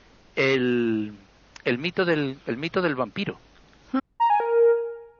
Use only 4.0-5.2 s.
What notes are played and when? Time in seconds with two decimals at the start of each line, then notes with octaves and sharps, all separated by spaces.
4.20 A#5
4.30 G#5
4.40 A#4